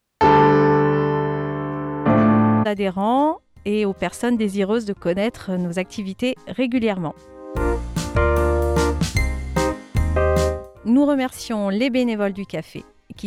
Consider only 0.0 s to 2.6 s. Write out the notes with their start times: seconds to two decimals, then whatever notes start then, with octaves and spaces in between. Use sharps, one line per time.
0.21 D2 D3 G3 A4
2.06 A2 F3 A3 D4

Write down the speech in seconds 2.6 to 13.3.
adhérents et aux personnes désireuses de connaître nos activités régulièrement. Nous remercions les bénévoles du café qui